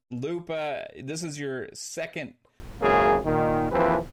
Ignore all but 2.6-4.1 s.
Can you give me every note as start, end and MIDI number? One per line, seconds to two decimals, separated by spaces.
2.81 3.18 32
2.81 3.18 37
2.81 3.18 42
2.81 3.18 49
2.81 3.18 58
2.81 3.18 68
3.25 3.66 46
3.25 3.66 51
3.71 3.96 39
3.71 3.96 52
3.71 3.96 53
3.71 3.96 60
3.71 3.96 68
3.71 3.96 71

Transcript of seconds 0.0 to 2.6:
Lupa. This is your second